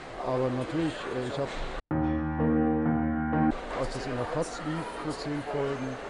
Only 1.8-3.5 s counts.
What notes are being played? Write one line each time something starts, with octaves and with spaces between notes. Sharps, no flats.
D#2
D#3 A#3
D#2
D#3 A#3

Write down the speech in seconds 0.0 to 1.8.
Aber natürlich, äh, ich habe